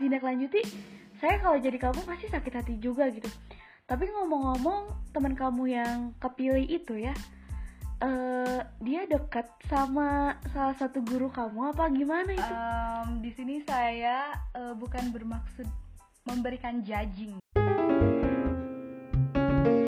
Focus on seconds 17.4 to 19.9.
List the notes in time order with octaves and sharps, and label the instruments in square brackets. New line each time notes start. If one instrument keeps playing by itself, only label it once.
[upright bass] G#2 [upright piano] G#4
[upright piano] G4
E4
C#4
[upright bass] G2 [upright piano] A#3
[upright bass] F2 [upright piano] C4
[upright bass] E2
C3
[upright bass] C#3 [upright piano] C#4
[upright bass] C#3 [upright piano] C#4
[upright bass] E3
[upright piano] A#3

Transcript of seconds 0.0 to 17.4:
ditindaklanjuti saya kalau jadi kamu pasti sakit hati juga gitu tapi ngomong-ngomong teman kamu yang kepilih itu ya eh dia dekat sama salah satu guru kamu apa gimana itu? Em, di sini saya eh, bukan bermaksud memberikan judging